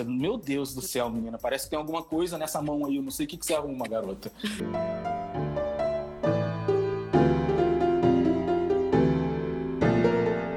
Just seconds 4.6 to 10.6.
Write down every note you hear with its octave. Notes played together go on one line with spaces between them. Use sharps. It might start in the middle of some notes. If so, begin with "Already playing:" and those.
Already playing: G2 F3 A3
E5
F5
D2 D3 A3
D5
E5
A2 E3 A3 D5
G4
D2 C3 E3 A3 F4
G4
F4
F4
F2 C3 G3 F4
E4
F4
G4
D2 C3 E3 A3 A4
C2 A#2 F3 A3 A4
A#4
A4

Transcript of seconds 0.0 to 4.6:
Meu Deus do céu, menina. Parece que tem alguma coisa nessa mão aí. Eu não sei o que, que você arruma, garota.